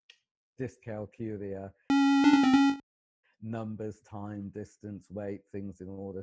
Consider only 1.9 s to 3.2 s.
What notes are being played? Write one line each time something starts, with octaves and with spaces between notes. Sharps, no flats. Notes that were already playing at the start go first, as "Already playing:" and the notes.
Already playing: C#4
D4
C#4
C4
C#4